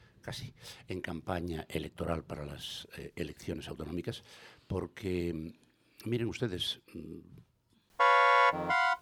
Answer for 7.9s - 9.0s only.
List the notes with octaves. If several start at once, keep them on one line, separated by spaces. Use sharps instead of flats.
B4 C#5 F5 A5 B5 C#6
F2 D#3
F5 F#5 B5 C6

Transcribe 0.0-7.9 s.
casi en campaña electoral para las eh, elecciones autonómicas, porque mm, miren ustedes, mm,